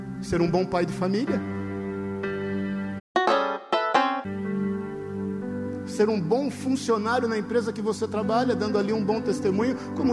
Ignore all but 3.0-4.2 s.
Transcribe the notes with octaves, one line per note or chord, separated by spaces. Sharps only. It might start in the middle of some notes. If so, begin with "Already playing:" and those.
F#4
G3 C#4 G#4 A4
A4 B4 E5
C4 C#4 C5